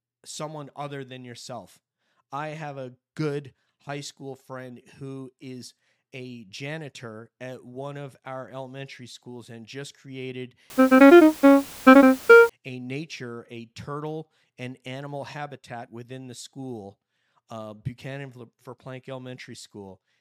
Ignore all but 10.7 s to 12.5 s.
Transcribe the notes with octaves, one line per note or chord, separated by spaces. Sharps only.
C4
C4
C#4
F4
D#4
C#4
C4
C#4
C4
A#4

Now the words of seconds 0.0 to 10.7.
someone other than yourself. I have a good high school friend who is a janitor at one of our elementary schools and just created